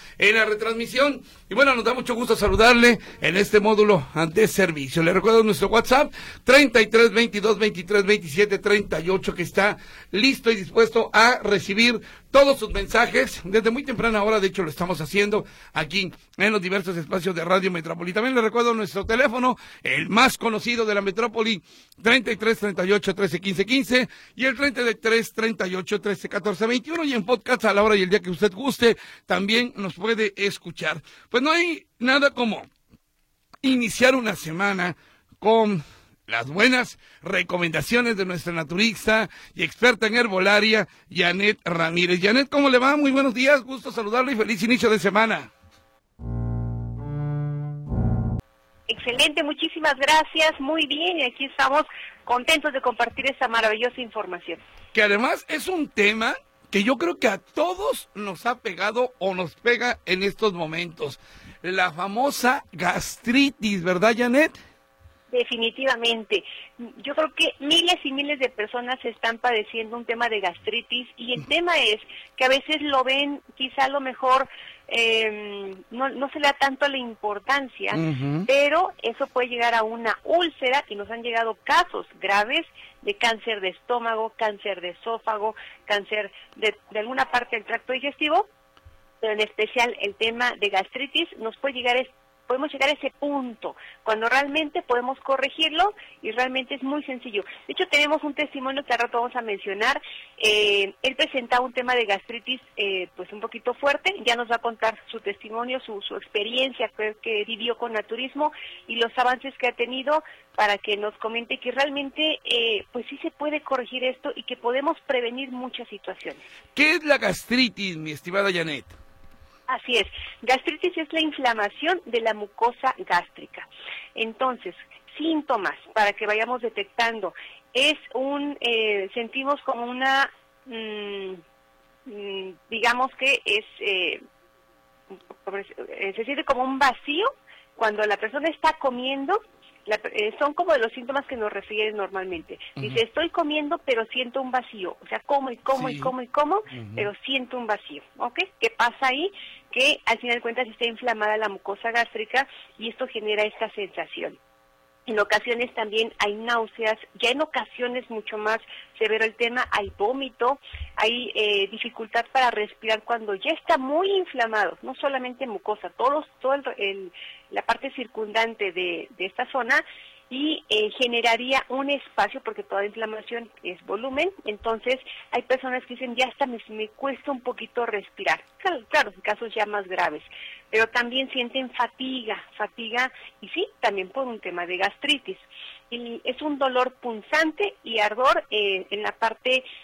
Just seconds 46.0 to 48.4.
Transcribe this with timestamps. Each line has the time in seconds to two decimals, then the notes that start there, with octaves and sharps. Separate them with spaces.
46.21 A#1
46.99 D3
47.88 F1 A#1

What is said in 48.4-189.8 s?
Excelente, muchísimas gracias, muy bien, y aquí estamos contentos de compartir esta maravillosa información. Que además es un tema que yo creo que a todos nos ha pegado o nos pega en estos momentos. La famosa gastritis, ¿verdad, Janet? Definitivamente. Yo creo que miles y miles de personas están padeciendo un tema de gastritis y el tema es que a veces lo ven quizá a lo mejor eh, no, no se le da tanto la importancia, pero eso puede llegar a una úlcera y nos han llegado casos graves de cáncer de estómago, cáncer de esófago, cáncer de, de alguna parte del tracto digestivo, pero en especial el tema de gastritis nos puede llegar podemos llegar a ese punto, cuando realmente podemos corregirlo y realmente es muy sencillo. De hecho, tenemos un testimonio que al rato vamos a mencionar. Eh, él presentaba un tema de gastritis eh, pues un poquito fuerte, ya nos va a contar su testimonio, su, su experiencia que, que vivió con naturismo y los avances que ha tenido para que nos comente que realmente eh, pues sí se puede corregir esto y que podemos prevenir muchas situaciones. ¿Qué es la gastritis, mi estimada Janet? Así es. Gastritis es la inflamación de la mucosa gástrica. Entonces, síntomas para que vayamos detectando. Es un, eh, sentimos como una, mmm, digamos que es, eh, se siente como un vacío cuando la persona está comiendo la, eh, son como de los síntomas que nos refieren normalmente. Dice, estoy comiendo, pero siento un vacío. O sea, como y como y como y como, pero siento un vacío. ¿Ok? ¿Qué pasa ahí? Que al final de cuentas está inflamada la mucosa gástrica y esto genera esta sensación. En ocasiones también hay náuseas, ya en ocasiones mucho más severo el tema, hay vómito, hay eh, dificultad para respirar cuando ya está muy inflamado, no solamente mucosa, todos, todo el, el, la parte circundante de, de esta zona y eh, generaría un espacio, porque toda inflamación es volumen, entonces hay personas que dicen, ya hasta me, me cuesta un poquito respirar, claro, claro, en casos ya más graves, pero también sienten fatiga, fatiga, y sí, también por un tema de gastritis. Y es un dolor punzante y ardor eh, en la parte,